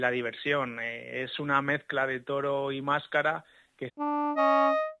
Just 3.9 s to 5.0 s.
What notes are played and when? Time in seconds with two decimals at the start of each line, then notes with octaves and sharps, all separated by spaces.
3.99 D4
4.36 C#4 D#5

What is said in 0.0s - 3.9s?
la diversión. Eh, es una mezcla de toro y máscara que